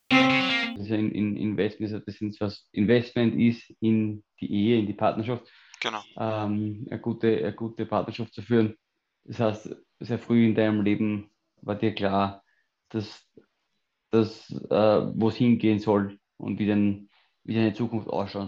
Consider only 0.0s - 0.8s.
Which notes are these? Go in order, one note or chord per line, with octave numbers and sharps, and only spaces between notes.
C#3 C4
C#3
F#3
A#3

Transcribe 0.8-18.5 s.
das in, in Investment, also das sind was Investment ist in die Ehe, in die Partnerschaft. Genau. Ähm, eine, gute, eine gute Partnerschaft zu führen. Das heißt, sehr früh in deinem Leben war dir klar, dass, dass äh, wo es hingehen soll und wie, denn, wie deine Zukunft ausschauen